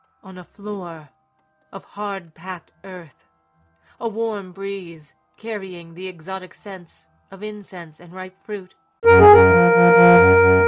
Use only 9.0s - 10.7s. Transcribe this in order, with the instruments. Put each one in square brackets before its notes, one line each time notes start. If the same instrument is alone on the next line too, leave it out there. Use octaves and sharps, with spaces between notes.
[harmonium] F#2 A#4
G#4
F#2
A#4
F3
F3
F3
F#2
F#2